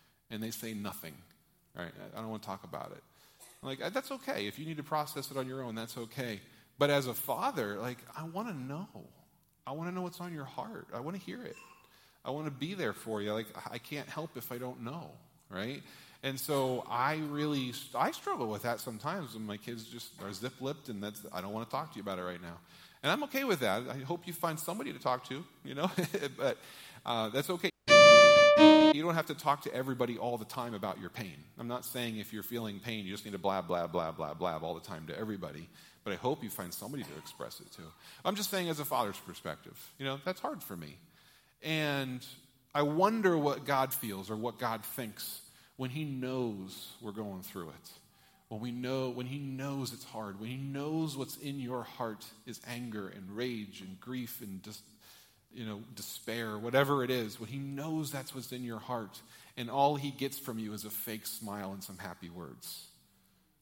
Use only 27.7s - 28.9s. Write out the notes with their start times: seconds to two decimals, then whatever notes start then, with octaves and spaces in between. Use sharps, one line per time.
27.89 D5
28.57 D#4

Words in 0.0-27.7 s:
And they say nothing. Right? I don't want to talk about it. Like, uh, that's okay. If you need to process it on your own, that's okay. But as a father, like, I want to know. I want to know what's on your heart. I want to hear it. I want to be there for you. Like, I can't help if I don't know, right? And so I really, I struggle with that sometimes when my kids just are zip-lipped and that's, I don't want to talk to you about it right now. And I'm okay with that. I hope you find somebody to talk to, you know. but uh, that's okay.